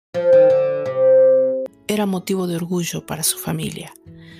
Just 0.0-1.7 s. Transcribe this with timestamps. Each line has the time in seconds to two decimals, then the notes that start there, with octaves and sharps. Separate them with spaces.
0.14 F3
0.33 D#3
0.50 D3
0.86 C3